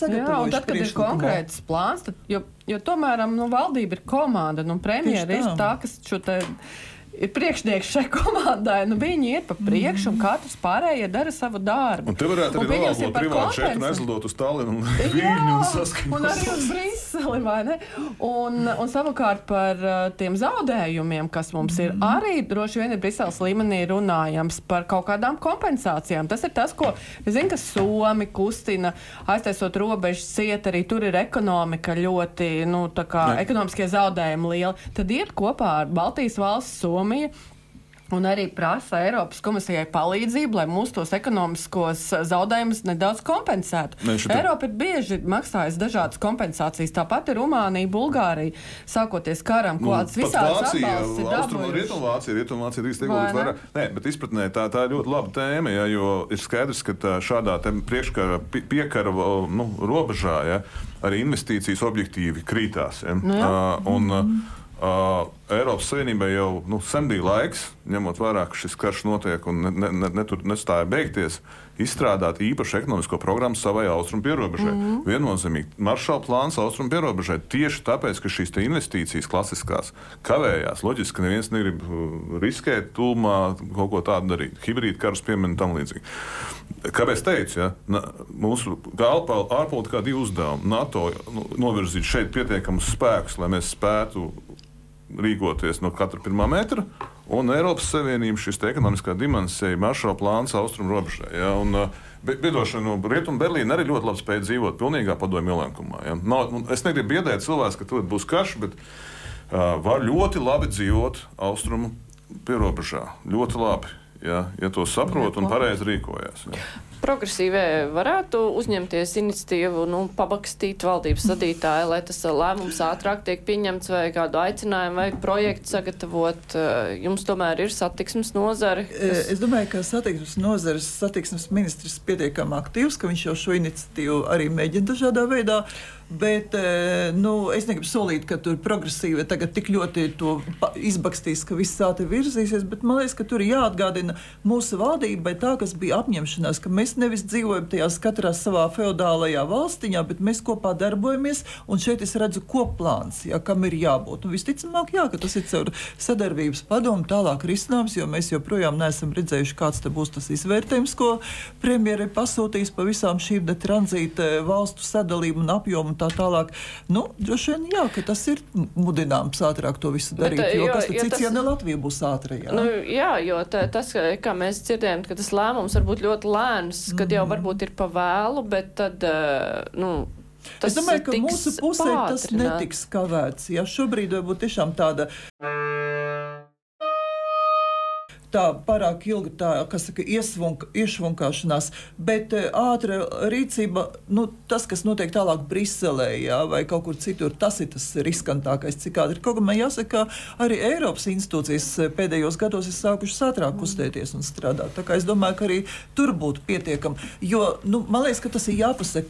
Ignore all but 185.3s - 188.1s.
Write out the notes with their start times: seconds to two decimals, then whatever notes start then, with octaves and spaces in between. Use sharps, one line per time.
185.41 D3
186.80 D#5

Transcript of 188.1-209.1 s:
Tā pārāk ilga, tā, kas saka, iesvunk, iešvunkāšanās, bet e, ātra rīcība, nu, tas, kas notiek tālāk Briselē jā, vai kaut kur citur, tas ir tas riskantākais. Cik ātri kaut kā man jāsaka, ka arī Eiropas institūcijas e, pēdējos gados ir sākušas ātrāk kustēties un strādāt. Tā kā es domāju, ka arī tur būtu pietiekami. Jo nu, man liekas, ka tas ir jāpasaka,